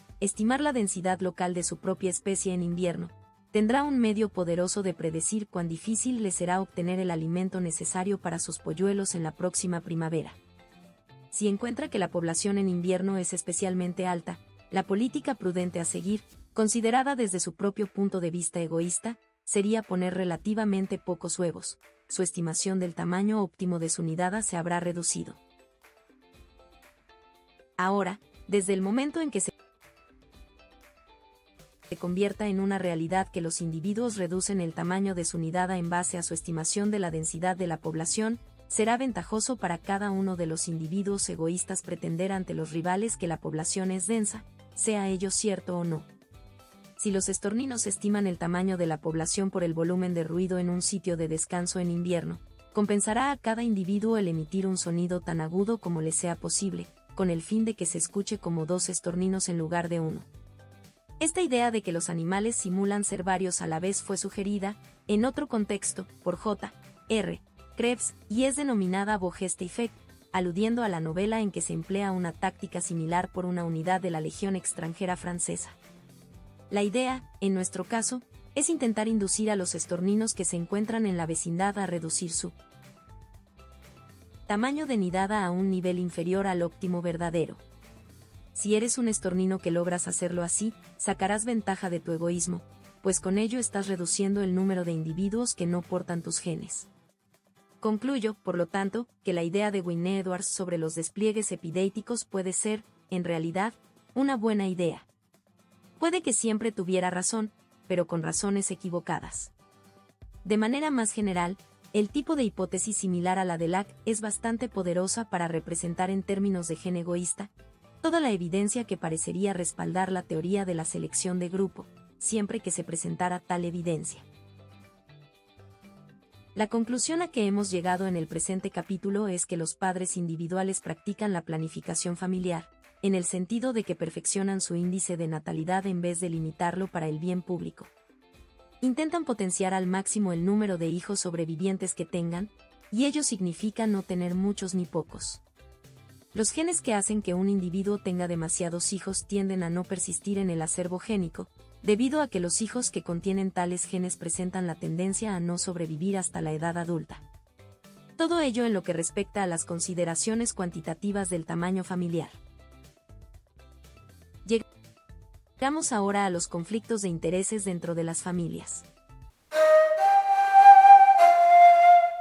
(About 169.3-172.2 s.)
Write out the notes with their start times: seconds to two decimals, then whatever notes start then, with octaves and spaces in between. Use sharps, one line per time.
169.53 D#5
169.98 G5
171.18 F5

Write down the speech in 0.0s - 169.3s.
estimar la densidad local de su propia especie en invierno, tendrá un medio poderoso de predecir cuán difícil le será obtener el alimento necesario para sus polluelos en la próxima primavera. Si encuentra que la población en invierno es especialmente alta, la política prudente a seguir, considerada desde su propio punto de vista egoísta, sería poner relativamente pocos huevos. Su estimación del tamaño óptimo de su nidada se habrá reducido. Ahora, desde el momento en que se se convierta en una realidad que los individuos reducen el tamaño de su nidada en base a su estimación de la densidad de la población, será ventajoso para cada uno de los individuos egoístas pretender ante los rivales que la población es densa, sea ello cierto o no. Si los estorninos estiman el tamaño de la población por el volumen de ruido en un sitio de descanso en invierno, compensará a cada individuo el emitir un sonido tan agudo como le sea posible, con el fin de que se escuche como dos estorninos en lugar de uno. Esta idea de que los animales simulan ser varios a la vez fue sugerida, en otro contexto, por J. R. Krebs, y es denominada Bogeste Effect, aludiendo a la novela en que se emplea una táctica similar por una unidad de la Legión extranjera francesa. La idea, en nuestro caso, es intentar inducir a los estorninos que se encuentran en la vecindad a reducir su tamaño de nidada a un nivel inferior al óptimo verdadero. Si eres un estornino que logras hacerlo así, sacarás ventaja de tu egoísmo, pues con ello estás reduciendo el número de individuos que no portan tus genes. Concluyo, por lo tanto, que la idea de Wynne Edwards sobre los despliegues epidéticos puede ser, en realidad, una buena idea. Puede que siempre tuviera razón, pero con razones equivocadas. De manera más general, el tipo de hipótesis similar a la de Lack es bastante poderosa para representar en términos de gen egoísta toda la evidencia que parecería respaldar la teoría de la selección de grupo, siempre que se presentara tal evidencia. La conclusión a que hemos llegado en el presente capítulo es que los padres individuales practican la planificación familiar, en el sentido de que perfeccionan su índice de natalidad en vez de limitarlo para el bien público intentan potenciar al máximo el número de hijos sobrevivientes que tengan, y ello significa no tener muchos ni pocos. Los genes que hacen que un individuo tenga demasiados hijos tienden a no persistir en el acervo génico, debido a que los hijos que contienen tales genes presentan la tendencia a no sobrevivir hasta la edad adulta. Todo ello en lo que respecta a las consideraciones cuantitativas del tamaño familiar. Llegamos ahora a los conflictos de intereses dentro de las familias.